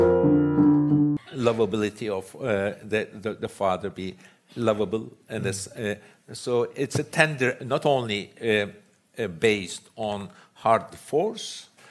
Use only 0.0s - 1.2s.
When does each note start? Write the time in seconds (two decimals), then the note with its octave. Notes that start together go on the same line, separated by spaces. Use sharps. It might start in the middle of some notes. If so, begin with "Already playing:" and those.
Already playing: F2 A#4
0.23 D3
0.57 D3
0.91 D3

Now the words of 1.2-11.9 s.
lovability of uh, the, the, the, father be lovable. And mm. uh, so it's a tender, not only uh, uh, based on hard force,